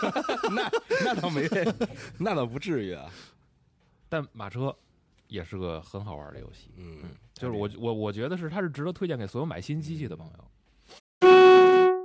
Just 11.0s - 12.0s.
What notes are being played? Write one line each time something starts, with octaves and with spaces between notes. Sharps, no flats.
F#4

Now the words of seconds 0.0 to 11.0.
那那倒没，那倒不至于啊。但马车也是个很好玩的游戏，嗯，就是我我我觉得是它是值得推荐给所有买新机器的朋友。